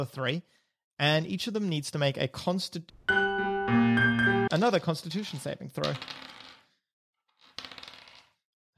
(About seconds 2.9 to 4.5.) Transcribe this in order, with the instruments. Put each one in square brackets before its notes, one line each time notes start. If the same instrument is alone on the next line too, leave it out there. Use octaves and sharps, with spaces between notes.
[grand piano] G3 F#6
G3
A#2
A#2 G6
G6
G3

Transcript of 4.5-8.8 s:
another constitution saving throw.